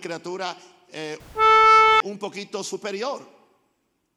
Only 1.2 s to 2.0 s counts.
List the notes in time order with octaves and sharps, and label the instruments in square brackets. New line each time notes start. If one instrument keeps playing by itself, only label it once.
[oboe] A4